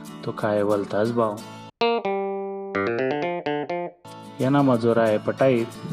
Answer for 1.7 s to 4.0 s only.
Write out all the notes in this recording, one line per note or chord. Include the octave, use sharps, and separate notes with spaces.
A#3
G3
G2
A#2
C3
D3
F3
D3
F3